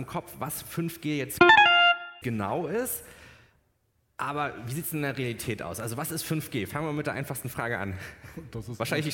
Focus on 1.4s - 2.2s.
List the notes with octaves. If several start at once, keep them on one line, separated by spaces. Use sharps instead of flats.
F4
A5
G#5
F5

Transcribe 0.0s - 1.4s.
Kopf, was 5G jetzt